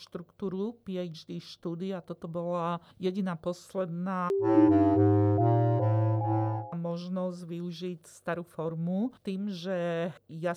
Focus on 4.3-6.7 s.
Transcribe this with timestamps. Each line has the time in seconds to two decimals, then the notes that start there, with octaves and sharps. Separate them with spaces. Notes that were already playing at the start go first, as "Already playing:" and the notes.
Already playing: G4
4.42 A2
4.55 D#4
4.69 G2
4.96 G#2 G4
5.38 A#2 F5
5.79 A2 C5
6.21 A2 G#5